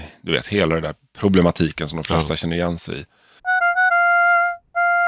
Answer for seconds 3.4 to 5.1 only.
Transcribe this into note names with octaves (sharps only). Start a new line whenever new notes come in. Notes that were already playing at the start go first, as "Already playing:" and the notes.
F#5
F5
F#5
F5
F5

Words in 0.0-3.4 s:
du vet, hela den där problematiken som de flesta känner igen sig i.